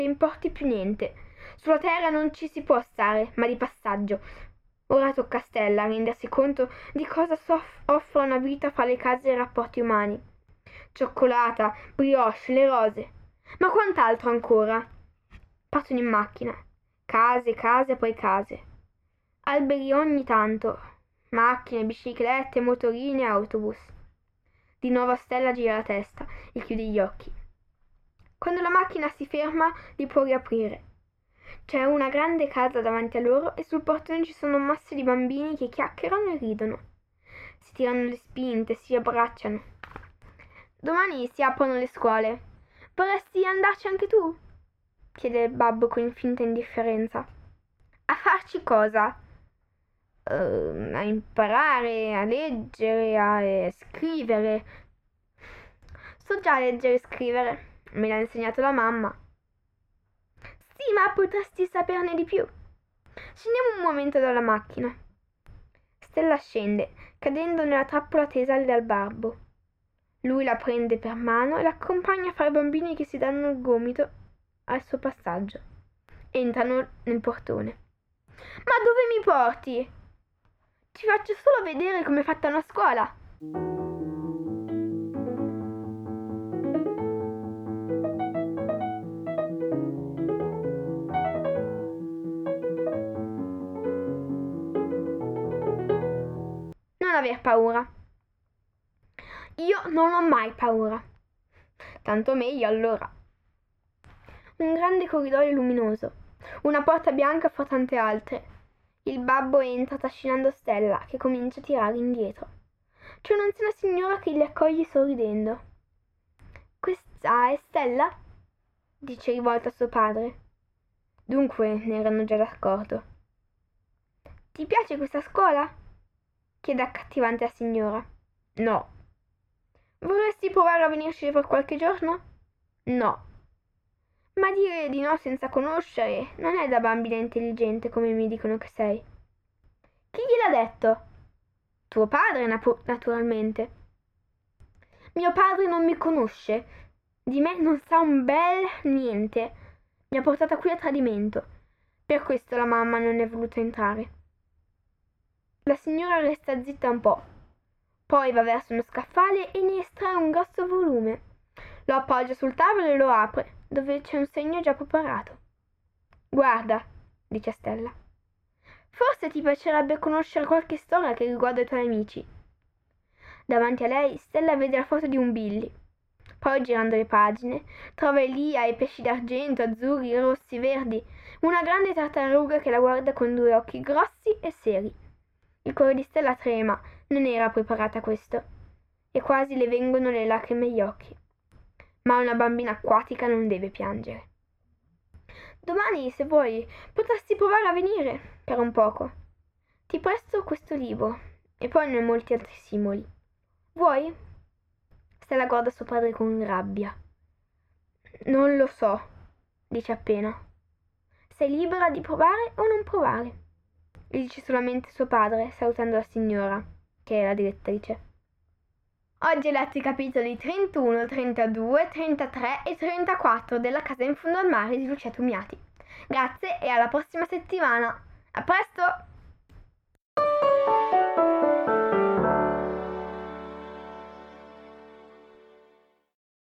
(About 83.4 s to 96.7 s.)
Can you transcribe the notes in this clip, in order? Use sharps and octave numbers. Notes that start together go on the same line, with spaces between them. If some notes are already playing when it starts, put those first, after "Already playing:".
Already playing: D#3
E2 F#4
E2
D#3
E3
A2
A2 E4
E3
A2 C#4
B3
A2 C#4
E4
A2
A2
A2
A2
E3 F#4
C#4
E3 D#4
G#4
A2 A4
A2
A2
A2
E3 B4
D#5
A2
F#5
E3 E5
A2 C#5
D#5
A2 F#5
E3
E3 E5
D#5
E3
B4
C#3 D#4
E2
E3 E4
G#4
E2 G#4
A4
C#3 B4
E3
E2
F#5
E5
E2 D#5
C#5
A2 B4
E3
E3
E3
E3 C#5
B4
E3
B4
D#5
A2 C#5
A2
F#2
F#2
A4
F#2 B4
C#3
F#2
E3
F#2 G#4
B4
E3
B4
B2 A4
A4
E2
B4
A4
B2 G#4
F#4
E2 G#4
B4
B2
E2